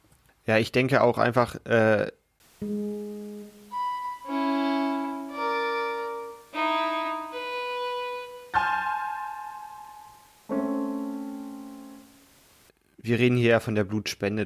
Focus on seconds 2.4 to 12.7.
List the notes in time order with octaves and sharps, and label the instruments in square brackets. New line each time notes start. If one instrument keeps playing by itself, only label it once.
[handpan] G#3
[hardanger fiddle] B5
C#4 E4
A#4 D5
[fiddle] D#4 E4
B4
[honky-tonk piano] G#5 A5 C6 F6 G6 A6
[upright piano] A3 C4 C#4